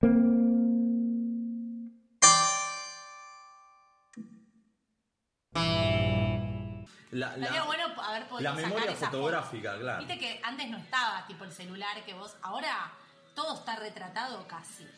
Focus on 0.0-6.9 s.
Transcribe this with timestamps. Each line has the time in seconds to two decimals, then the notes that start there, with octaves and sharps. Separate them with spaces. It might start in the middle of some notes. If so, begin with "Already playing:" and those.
0.03 A#3 C4
2.22 D5 G5 C6
5.55 A#1 G2 E3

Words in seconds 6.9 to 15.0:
La, la- bueno haber podido la sacar memoria foto. fotográfica, claro. Viste que antes no estaba tipo el celular que vos. Ahora todo está retratado casi.